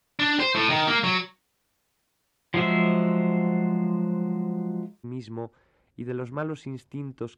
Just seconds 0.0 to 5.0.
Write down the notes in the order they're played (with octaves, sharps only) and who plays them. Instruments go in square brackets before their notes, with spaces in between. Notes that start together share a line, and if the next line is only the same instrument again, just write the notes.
[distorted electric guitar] D4
C5
A2
D#3
A#3
F#3
[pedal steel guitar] F3 F#3 G#3 C5 E5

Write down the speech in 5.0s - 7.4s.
mismo y de los malos instintos